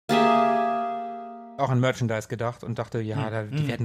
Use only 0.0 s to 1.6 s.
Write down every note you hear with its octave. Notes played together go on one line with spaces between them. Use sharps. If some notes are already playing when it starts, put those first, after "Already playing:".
A#3 G4 G#4 E5